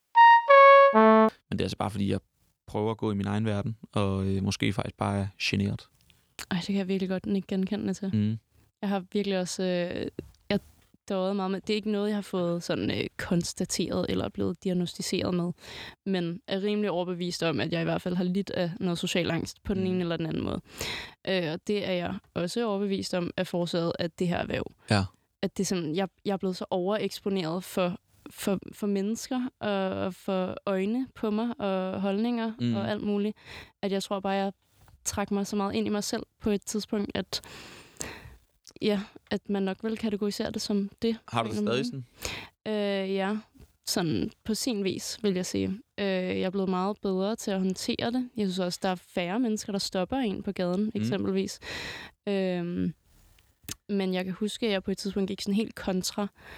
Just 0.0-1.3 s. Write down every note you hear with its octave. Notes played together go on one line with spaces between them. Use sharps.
A#5
C#5
A3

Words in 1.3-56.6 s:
Men det er altså bare, fordi jeg prøver at gå i min egen verden, og øh, måske faktisk bare er generet. Ej, det kan jeg virkelig godt ikke genkende til. Mm. Jeg har virkelig også... Øh, jeg døjet meget med. Det er ikke noget, jeg har fået sådan øh, konstateret eller blevet diagnostiseret med. Men er rimelig overbevist om, at jeg i hvert fald har lidt af noget social angst på den Mm. ene eller den anden måde. Øh, og det er jeg også overbevist om, er forårsaget af det her erhverv. Ja. At det er sådan, jeg, jeg er blevet så overeksponeret for, for, for mennesker og, og for øjne på mig og holdninger mm. og alt muligt, at jeg tror bare, jeg trak mig så meget ind i mig selv på et tidspunkt, at ja, at man nok vil kategorisere det som det. Har du stadig sådan? Øh, ja, sådan på sin vis, vil jeg sige. Øh, jeg er blevet meget bedre til at håndtere det. Jeg synes også, der er færre mennesker, der stopper en på gaden, eksempelvis. Øh, men jeg kan huske, at jeg på et tidspunkt gik sådan helt kontra,